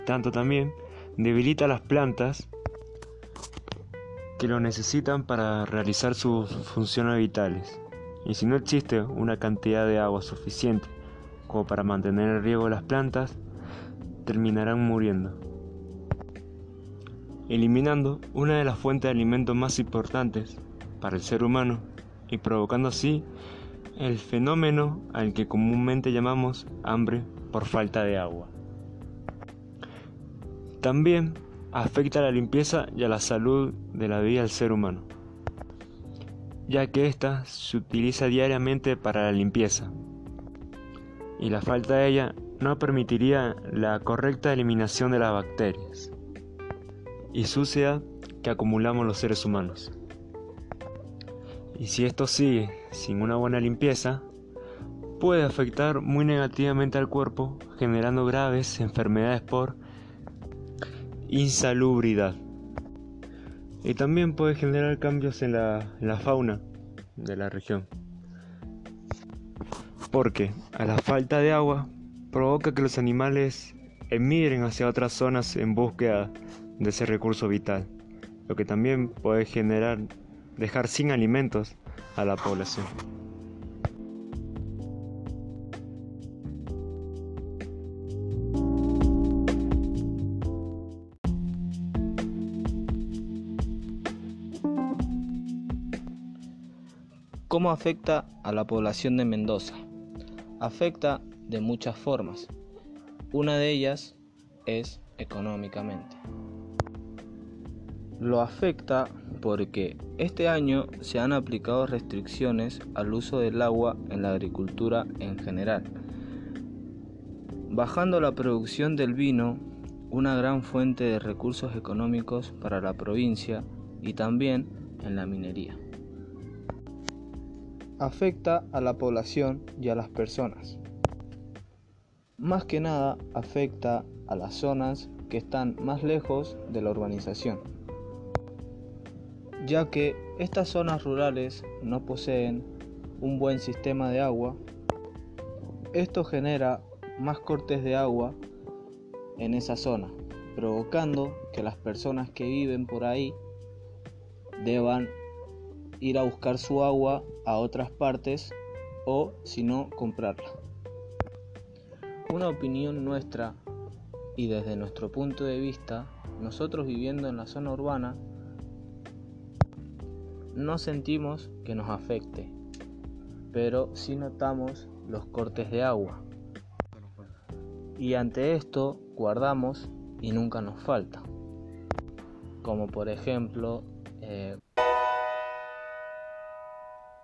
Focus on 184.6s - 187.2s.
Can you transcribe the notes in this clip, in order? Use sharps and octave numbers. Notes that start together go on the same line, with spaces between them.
B4 D#5 F#5 A5 B5